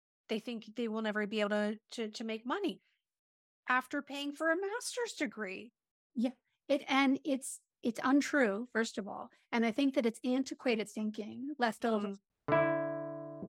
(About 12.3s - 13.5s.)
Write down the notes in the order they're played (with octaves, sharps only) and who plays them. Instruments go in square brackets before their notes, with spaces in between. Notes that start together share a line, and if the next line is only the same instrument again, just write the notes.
[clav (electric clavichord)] D3 E4